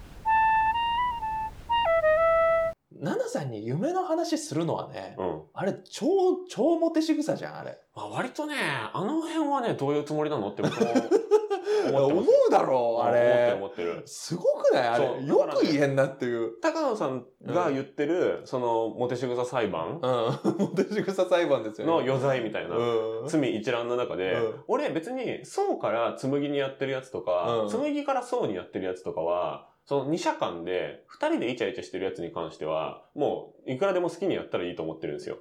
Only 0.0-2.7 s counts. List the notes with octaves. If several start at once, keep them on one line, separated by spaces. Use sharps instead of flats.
A5
A#5
B5
A#5
A5
A#5
E5
D#5
E5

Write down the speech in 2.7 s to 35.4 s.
ナナさんに夢の話するのはね、うん。あれ、超、超モテ仕草じゃん、あれ。まあ割とね、あの辺はね、どういうつもりなのって僕も思。うだろう、あれ。思ってる思ってる。すごくない？あれ。そうよく言えんなっていう。高野さんが言ってる、その、モテ仕草裁判うん。モテ仕草裁判ですよね。の余罪みたいな。うん。罪一覧の中で、うん俺別に、宋から紬にやってるやつとか、うん紬から宋にやってるやつとかは、その二社間で、二人でイチャイチャしてるやつに関しては、もう、いくらでも好きにやったらいいと思ってるんですよ。